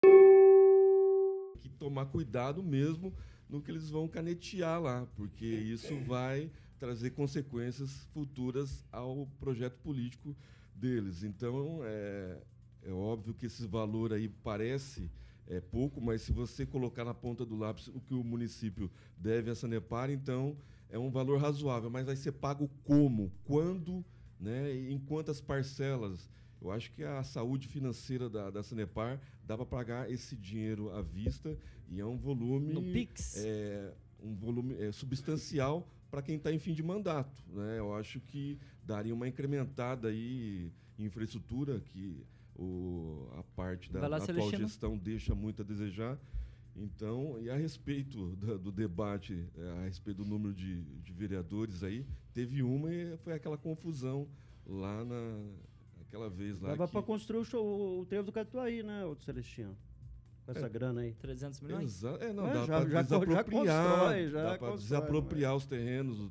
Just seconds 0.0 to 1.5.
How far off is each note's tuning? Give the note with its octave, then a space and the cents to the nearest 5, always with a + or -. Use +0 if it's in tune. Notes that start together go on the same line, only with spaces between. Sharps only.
G4 -25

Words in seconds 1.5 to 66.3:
que tomar cuidado mesmo no que eles vão canetear lá, porque isso vai trazer consequências futuras ao projeto político deles. Então, é, é óbvio que esse valor aí parece é pouco, mas se você colocar na ponta do lápis o que o município deve a Sanepar, então é um valor razoável, mas vai ser pago como, quando, né, em quantas parcelas. Eu acho que a saúde financeira da, da Sanepar dá para pagar esse dinheiro à vista e é um volume No Pix? é, um volume é, substancial para quem está em fim de mandato. Né? Eu acho que daria uma incrementada aí em infraestrutura que o, a parte da lá, atual gestão deixa muito a desejar. Então, e a respeito da- do, debate, é, a respeito do número de, de vereadores aí, teve uma e foi aquela confusão lá na aquela vez lá. Dava que- pra construir o, show, o trevo do Catuaí, né, o Celestino? Com essa É. grana aí. 300 milhões? É, não, É, dá já- para desapropriar, constrói, já dá para desapropriar os terrenos do